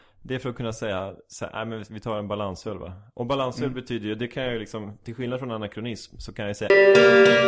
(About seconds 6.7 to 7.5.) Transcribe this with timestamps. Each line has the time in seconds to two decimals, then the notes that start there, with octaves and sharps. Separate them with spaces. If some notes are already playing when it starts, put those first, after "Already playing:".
Already playing: G3
6.95 A#3
7.25 A#3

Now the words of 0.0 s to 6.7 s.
Det är för att kunna säga, så nej men vi tar en balansöl va. Och balansöl Mm. betyder ju, det kan jag ju liksom, till skillnad från anakronism så kan jag säga